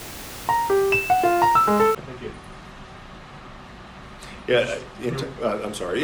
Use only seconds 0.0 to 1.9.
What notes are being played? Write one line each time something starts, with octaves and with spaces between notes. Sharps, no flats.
A#5
G4
E7
F#5
F4
A#5
E6
G#3
A4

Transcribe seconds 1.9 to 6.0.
Thank you. Yeah, inter- uh, I'm sorry.